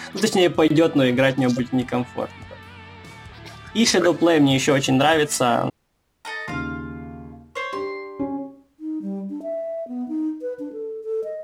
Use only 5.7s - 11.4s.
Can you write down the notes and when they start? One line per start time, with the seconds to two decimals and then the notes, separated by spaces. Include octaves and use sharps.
6.25 A4 D#5 A#5
6.48 D#2 C#3 F4 F5
7.55 C5 C#5
7.73 D4 G4 C6
8.19 C#4
8.80 D#4
9.02 G3
9.30 D4
9.42 E5
9.88 B3
10.08 D#4
10.42 B4
10.59 D4
10.73 A4
11.04 A4
11.24 D#5